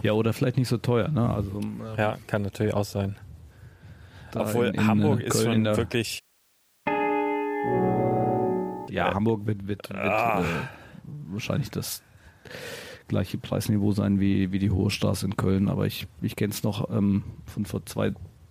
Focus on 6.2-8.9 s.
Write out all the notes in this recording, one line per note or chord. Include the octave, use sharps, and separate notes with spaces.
D4 G#4
B1 A2 F#3